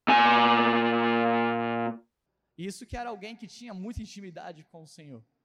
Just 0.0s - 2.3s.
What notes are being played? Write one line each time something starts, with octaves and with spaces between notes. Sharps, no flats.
A#2 G#5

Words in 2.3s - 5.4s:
Isso que era alguém que tinha muita intimidade com o Senhor,